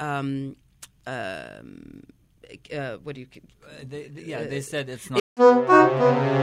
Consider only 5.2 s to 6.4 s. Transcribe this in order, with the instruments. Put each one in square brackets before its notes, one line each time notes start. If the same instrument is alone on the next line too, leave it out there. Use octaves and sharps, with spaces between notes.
[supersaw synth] C3 [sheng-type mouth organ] B3
[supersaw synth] C#3 [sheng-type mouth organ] D#4 F#4
[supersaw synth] C3 [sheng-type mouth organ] B3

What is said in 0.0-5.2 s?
Um, um, uh, what do you? Uh, they, yeah, they said it's not.